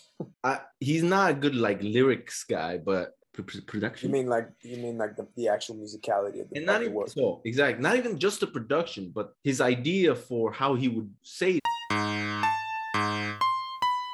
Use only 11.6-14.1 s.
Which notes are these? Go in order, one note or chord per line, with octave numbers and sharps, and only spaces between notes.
A#5
G#2
A5
G#2
C6
B5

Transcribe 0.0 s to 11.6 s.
I, he's not a good like lyrics guy, but production. You mean like you mean like the, the actual musicality of the, and not even, work. So exactly, not even just the production, but his idea for how he would say